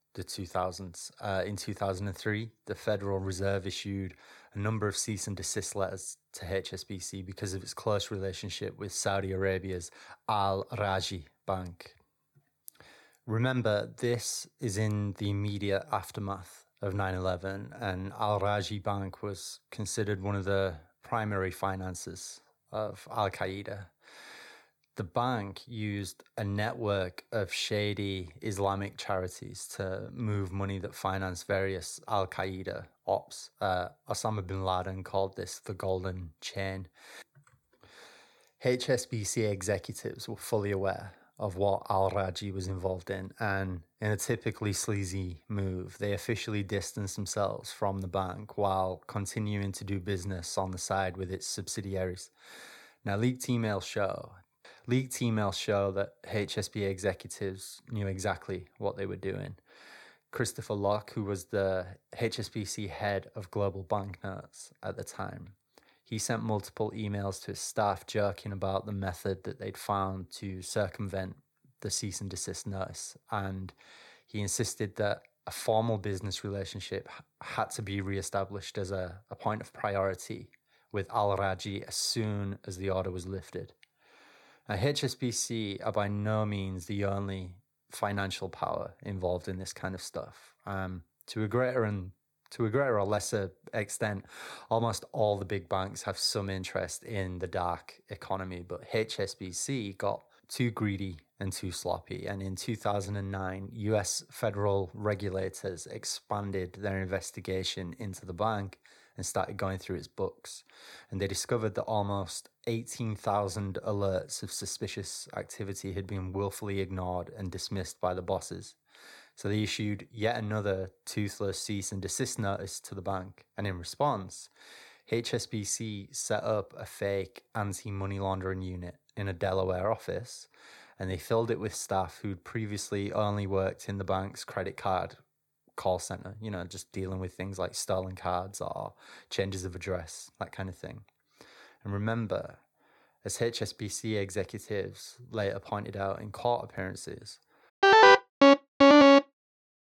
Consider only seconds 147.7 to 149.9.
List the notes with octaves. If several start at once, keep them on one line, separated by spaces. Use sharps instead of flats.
G4
A4
G4 B4
C#4
C#4
D4
C#4